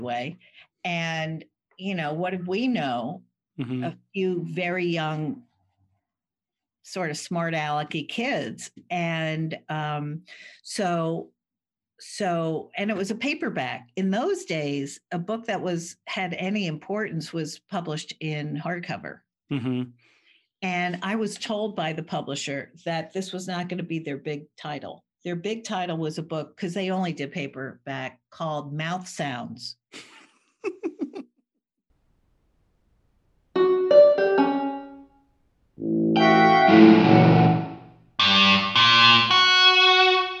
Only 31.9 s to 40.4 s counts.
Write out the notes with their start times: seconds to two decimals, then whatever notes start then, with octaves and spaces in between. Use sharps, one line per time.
33.56 F#4
33.91 D5
34.18 G4
34.38 C#4
35.79 A1
36.17 F#4 E5 F5 G5
36.68 A2 D3 F3 G#3
37.04 F#1 A#2 E3 F#5
38.20 G2
38.76 A#2
39.31 F#4